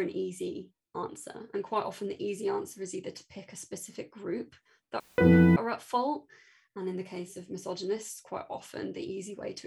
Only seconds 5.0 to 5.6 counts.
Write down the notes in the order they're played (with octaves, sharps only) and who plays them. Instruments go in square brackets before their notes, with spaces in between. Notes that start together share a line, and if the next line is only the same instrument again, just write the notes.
[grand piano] F2 E3 B3 E4 [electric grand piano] B4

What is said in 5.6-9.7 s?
are at fault. And in the case of misogynists, quite often the easy way to